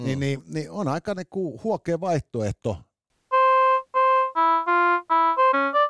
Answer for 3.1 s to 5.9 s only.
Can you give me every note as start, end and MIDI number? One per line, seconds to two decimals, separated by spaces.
3.33 3.76 72
3.95 4.25 72
4.36 4.59 64
4.67 4.96 65
5.10 5.32 64
5.38 5.52 72
5.53 5.68 61
5.74 5.84 74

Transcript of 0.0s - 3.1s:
niin, niin, niin on aika niinku huokea vaihtoehto